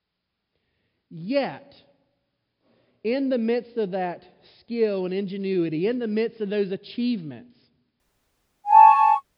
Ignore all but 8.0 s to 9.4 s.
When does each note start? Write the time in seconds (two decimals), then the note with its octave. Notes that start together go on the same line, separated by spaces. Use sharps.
8.66 G#5
8.71 A5
8.76 C#6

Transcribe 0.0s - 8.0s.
Yet, in the midst of that skill and ingenuity, in the midst of those achievements,